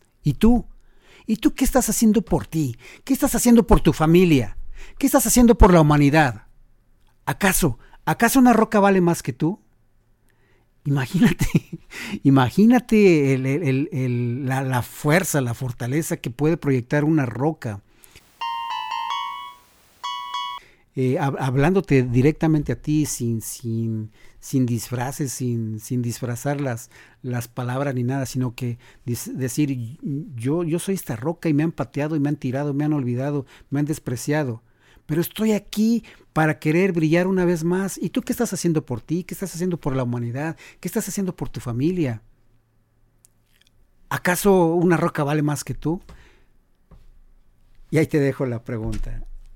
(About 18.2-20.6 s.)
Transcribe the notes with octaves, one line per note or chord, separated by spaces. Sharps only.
A#5 C6
A5 B5
A#5 C6
B5 C#6
B5 C#6
B5 C#6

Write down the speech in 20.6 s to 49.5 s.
eh, hablándote directamente a ti sin, sin, sin disfraces, sin, sin disfrazar las, las palabras ni nada, sino que decir, yo, yo soy esta roca y me han pateado y me han tirado, me han olvidado, me han despreciado, pero estoy aquí para querer brillar una vez más. ¿Y tú qué estás haciendo por ti? ¿Qué estás haciendo por la humanidad? ¿Qué estás haciendo por tu familia? ¿Acaso una roca vale más que tú? Y ahí te dejo la pregunta.